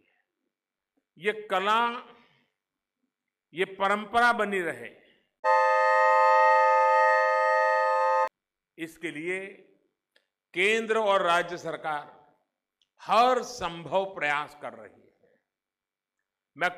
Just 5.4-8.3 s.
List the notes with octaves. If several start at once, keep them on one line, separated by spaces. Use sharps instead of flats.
C5 D#5 A5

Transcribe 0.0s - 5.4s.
है। ये कला, ये परंपरा बनी रहे,